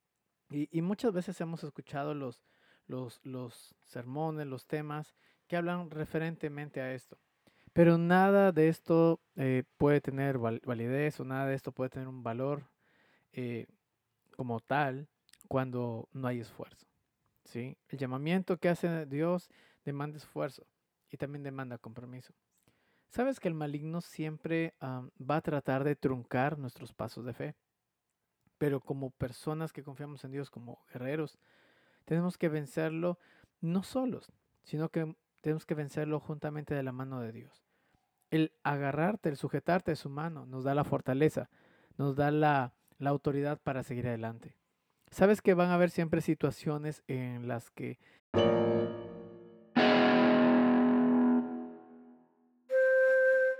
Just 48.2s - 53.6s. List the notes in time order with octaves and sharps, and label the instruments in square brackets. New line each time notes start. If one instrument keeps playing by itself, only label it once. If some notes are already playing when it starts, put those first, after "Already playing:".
[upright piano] A1 F3 A#3 C#5 D5 F#7
[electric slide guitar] B3 E4 F#4 G#4 D#5
[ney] C5